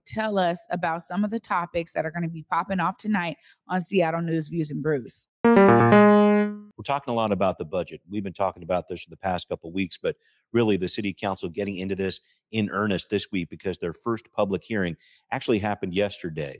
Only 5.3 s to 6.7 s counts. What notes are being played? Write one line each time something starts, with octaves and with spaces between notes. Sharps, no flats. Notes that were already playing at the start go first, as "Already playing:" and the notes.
A#3
G3
A#2
A#2
G#3